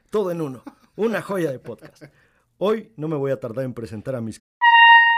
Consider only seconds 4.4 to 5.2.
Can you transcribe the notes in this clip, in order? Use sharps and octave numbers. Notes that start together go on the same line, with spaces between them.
A#5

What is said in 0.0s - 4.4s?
todo en uno. Una joya de podcast. Hoy no me voy a tardar en presentar a mis